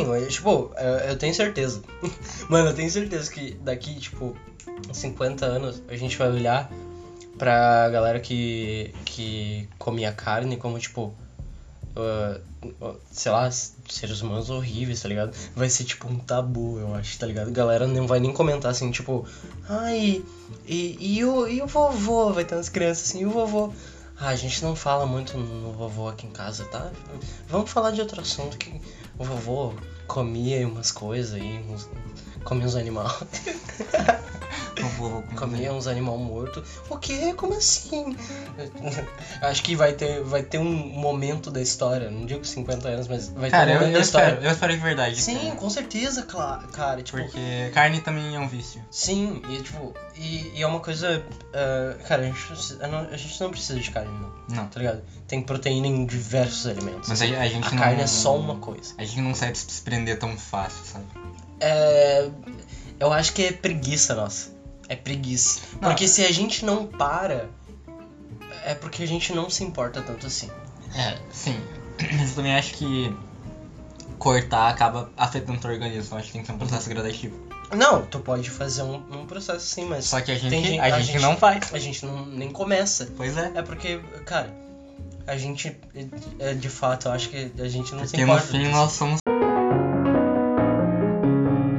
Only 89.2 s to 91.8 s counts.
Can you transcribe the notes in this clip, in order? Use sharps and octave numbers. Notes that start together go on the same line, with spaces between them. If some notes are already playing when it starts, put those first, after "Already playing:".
B3 A#4
G#4
B3
F#4
F#1 F4
F#2
C#4
B3 D#4
B3
A#1 D#4
F3
G#3
C#3
A#1